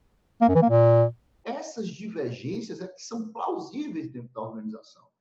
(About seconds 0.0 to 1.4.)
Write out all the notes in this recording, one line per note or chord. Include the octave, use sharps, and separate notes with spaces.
A#3
F#2
E3
A#3
A#2